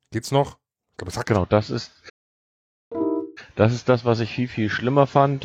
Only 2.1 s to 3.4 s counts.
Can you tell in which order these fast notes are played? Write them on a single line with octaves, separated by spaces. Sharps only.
A#4 E4 G4 D#4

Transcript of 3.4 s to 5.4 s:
das ist das, was ich viel, viel schlimmer fand.